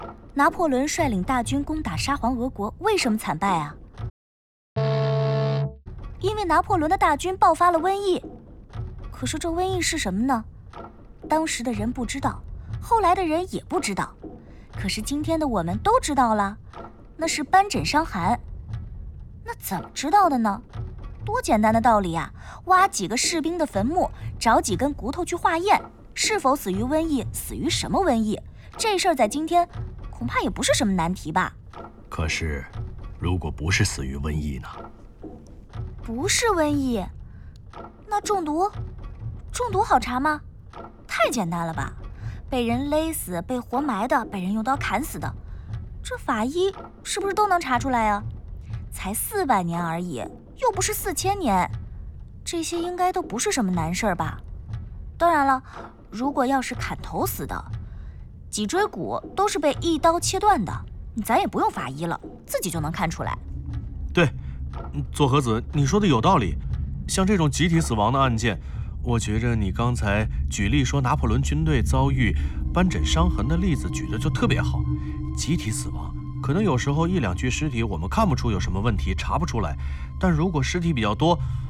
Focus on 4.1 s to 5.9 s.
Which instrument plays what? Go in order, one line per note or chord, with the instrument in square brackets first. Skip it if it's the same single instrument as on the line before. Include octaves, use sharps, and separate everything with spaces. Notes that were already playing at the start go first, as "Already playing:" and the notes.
[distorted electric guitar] C#2 [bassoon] A3